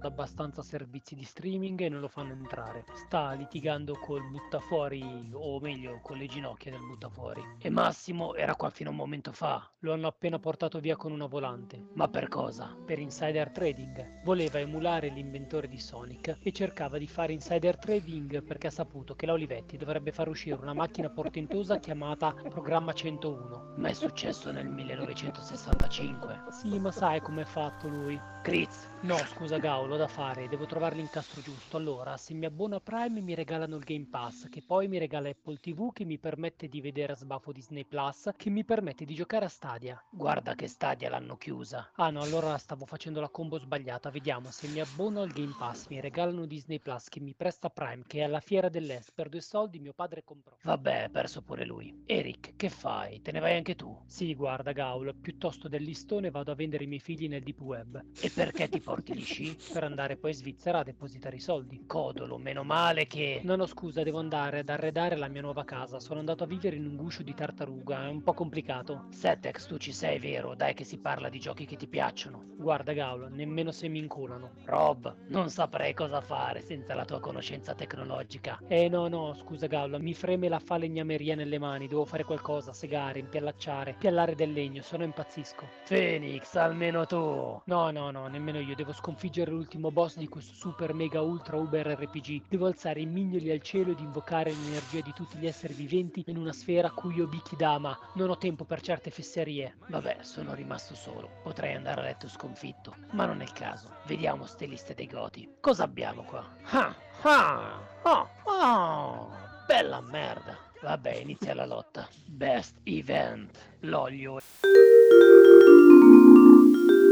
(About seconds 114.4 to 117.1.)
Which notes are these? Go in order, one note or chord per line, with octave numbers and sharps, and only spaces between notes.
G4
A#4
F4
G4
F4
F4
D4
D4
C4
A#3
C4
D4
F4
G4